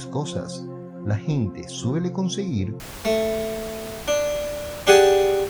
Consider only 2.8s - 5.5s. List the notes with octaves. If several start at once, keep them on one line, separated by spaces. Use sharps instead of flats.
A3
D4
D4 G4 G#4 F#5 G#5 A5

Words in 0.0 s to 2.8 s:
cosas. La gente suele conseguir